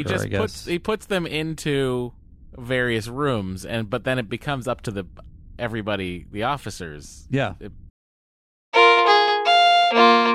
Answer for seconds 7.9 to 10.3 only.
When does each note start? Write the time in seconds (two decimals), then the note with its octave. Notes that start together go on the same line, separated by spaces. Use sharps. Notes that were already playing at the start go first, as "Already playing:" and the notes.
8.74 F4 A#4
9.07 G#4
9.46 F5
9.93 A#3 F4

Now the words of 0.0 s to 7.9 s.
just I guess. puts he puts them into various rooms, and but then it becomes up to the everybody, the officers. Yeah. it